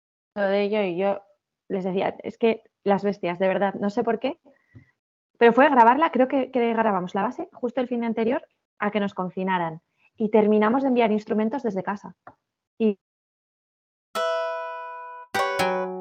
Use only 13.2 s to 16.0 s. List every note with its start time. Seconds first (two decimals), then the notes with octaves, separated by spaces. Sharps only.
14.15 B4 E5
15.34 G4 B4 C#5 F#5
15.59 F#3 G5 G#5